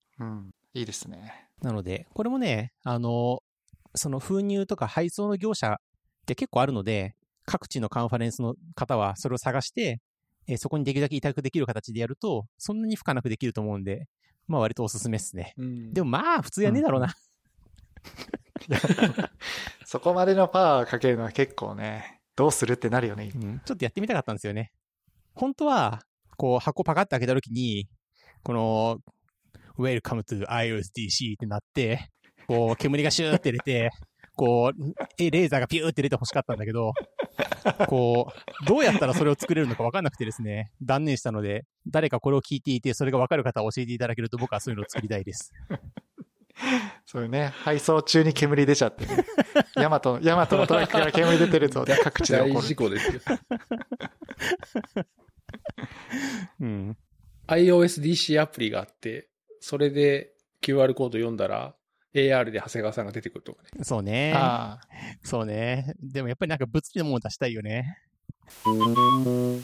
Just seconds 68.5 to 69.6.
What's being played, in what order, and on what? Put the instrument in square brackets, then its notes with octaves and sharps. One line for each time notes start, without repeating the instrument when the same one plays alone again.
[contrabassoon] A2 [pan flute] B5
[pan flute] C6
[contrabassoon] A#2
[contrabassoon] B2 [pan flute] C#6
[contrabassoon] C3
B2